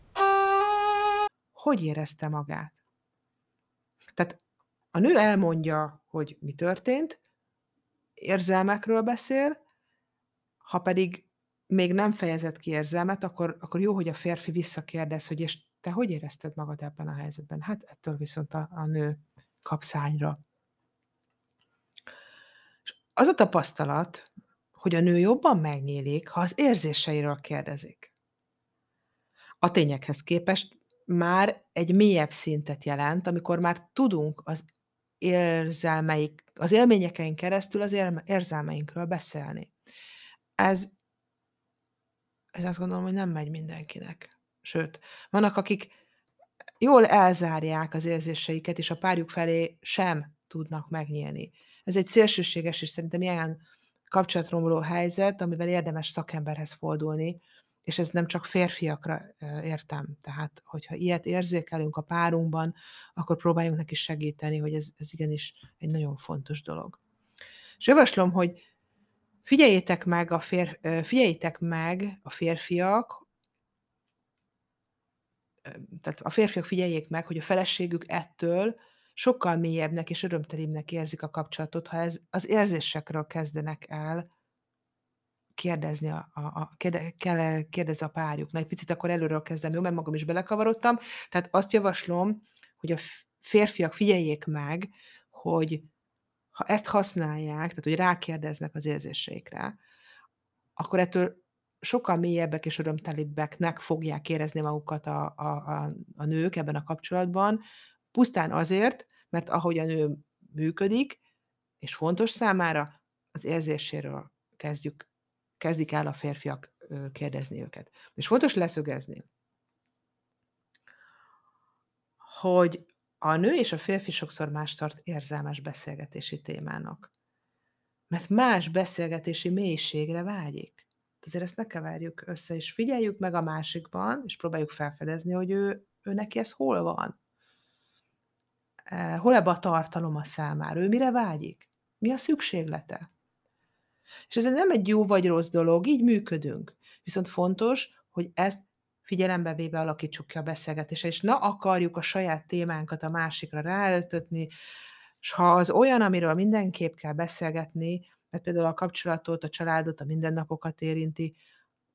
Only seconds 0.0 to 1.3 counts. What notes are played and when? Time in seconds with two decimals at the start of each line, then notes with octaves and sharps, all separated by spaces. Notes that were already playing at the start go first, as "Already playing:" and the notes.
0.16 G4
0.60 G#4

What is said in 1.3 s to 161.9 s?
hogy érezte magát. Tehát a nő elmondja, hogy mi történt, érzelmekről beszél, ha pedig még nem fejezett ki érzelmet, akkor, akkor jó, hogy a férfi visszakérdez, hogy és te hogy érezted magad ebben a helyzetben? Hát ettől viszont a, a nő kap szányra. És az a tapasztalat, hogy a nő jobban megnyílik, ha az érzéseiről kérdezik. A tényekhez képest már egy mélyebb szintet jelent, amikor már tudunk az érzelmeik, az élményekeink keresztül az érzelmeinkről beszélni. Ez, ez azt gondolom, hogy nem megy mindenkinek. Sőt, vannak, akik jól elzárják az érzéseiket, és a párjuk felé sem tudnak megnyílni. Ez egy szélsőséges, és szerintem ilyen kapcsolatromló helyzet, amivel érdemes szakemberhez fordulni, és ez nem csak férfiakra értem. Tehát, hogyha ilyet érzékelünk a párunkban, akkor próbáljunk neki segíteni, hogy ez, ez igenis egy nagyon fontos dolog. És javaslom, hogy figyeljétek meg a, fér, figyeljétek meg a férfiak, tehát a férfiak figyeljék meg, hogy a feleségük ettől sokkal mélyebbnek és örömtelibbnek érzik a kapcsolatot, ha ez az érzésekről kezdenek el kérdezni a, a, a kérde, kell kérdez a párjuk. Na, egy picit akkor előről kezdem, jó, mert magam is belekavarodtam. Tehát azt javaslom, hogy a férfiak figyeljék meg, hogy ha ezt használják, tehát hogy rákérdeznek az érzéseikre, akkor ettől sokkal mélyebbek és örömtelibbeknek fogják érezni magukat a, a, a, a nők ebben a kapcsolatban, Pusztán azért, mert ahogy a nő működik, és fontos számára, az érzéséről kezdjük, kezdik el a férfiak kérdezni őket. És fontos leszögezni, hogy a nő és a férfi sokszor más tart érzelmes beszélgetési témának. Mert más beszélgetési mélységre vágyik. Azért ezt ne keverjük össze, és figyeljük meg a másikban, és próbáljuk felfedezni, hogy ő ő neki ez hol van. Hol ebbe a tartalom a számára? Ő mire vágyik? Mi a szükséglete? És ez nem egy jó vagy rossz dolog, így működünk. Viszont fontos, hogy ezt figyelembe véve alakítsuk ki a beszélgetést, és ne akarjuk a saját témánkat a másikra ráöltötni, és ha az olyan, amiről mindenképp kell beszélgetni, mert például a kapcsolatot, a családot, a mindennapokat érinti,